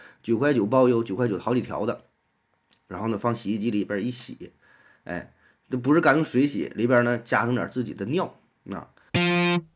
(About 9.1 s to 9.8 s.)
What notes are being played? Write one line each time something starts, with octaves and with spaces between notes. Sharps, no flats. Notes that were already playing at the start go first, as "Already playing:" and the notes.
F3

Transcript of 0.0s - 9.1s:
九块九包邮，九块九好几条的，然后呢放洗衣机里边一洗，哎，这不是干用水洗，里边呢加上点自己的尿啊，